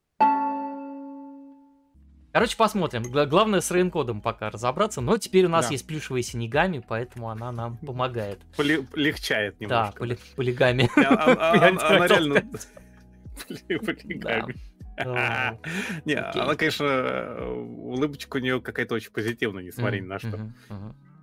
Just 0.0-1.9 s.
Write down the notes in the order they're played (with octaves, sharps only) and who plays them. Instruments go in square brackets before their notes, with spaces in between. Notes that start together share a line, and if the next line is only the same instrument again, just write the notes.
[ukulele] C#4 A5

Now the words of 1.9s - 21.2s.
Короче, посмотрим. Главное с рейн-кодом пока разобраться. Но теперь у нас да. есть плюшевые синегами, поэтому она нам помогает. Поли- легчает немножко. Да, поли- полигами. Она реально... Полигами. Не, она, конечно, улыбочка у нее какая-то очень позитивная, несмотря ни на что.